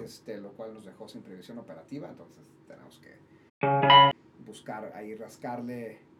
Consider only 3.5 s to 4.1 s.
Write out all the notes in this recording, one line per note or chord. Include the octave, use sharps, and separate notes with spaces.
C#3
C#3
B5